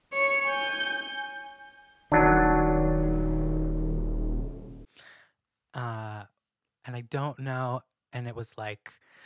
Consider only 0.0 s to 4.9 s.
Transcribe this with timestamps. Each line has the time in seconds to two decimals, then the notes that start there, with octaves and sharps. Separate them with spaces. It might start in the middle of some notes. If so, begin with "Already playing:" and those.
0.13 C#5 C#7
0.46 G#5 G6
2.12 D#1 D#3 F#3 D4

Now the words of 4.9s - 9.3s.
uh, and I don't know. And it was like,